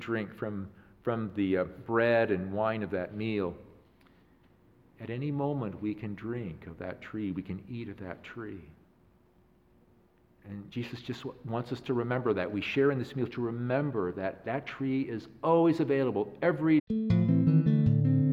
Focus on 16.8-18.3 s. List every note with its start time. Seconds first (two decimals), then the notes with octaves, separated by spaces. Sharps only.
16.90 A3
17.10 A2 F3
17.28 E3 C4
17.47 D#3 E3
17.66 D3 A3
17.86 A2
18.05 C4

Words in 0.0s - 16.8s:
drink from, from the uh, bread and wine of that meal, at any moment, we can drink of that tree, we can eat of that tree. And Jesus just wants us to remember that. We share in this meal to remember that that tree is always available every